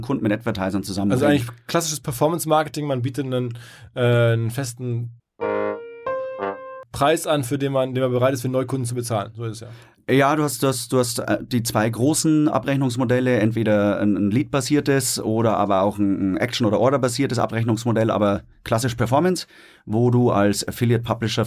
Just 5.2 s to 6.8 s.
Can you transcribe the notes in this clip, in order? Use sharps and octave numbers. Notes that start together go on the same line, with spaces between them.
G#2 A#4
C5
G2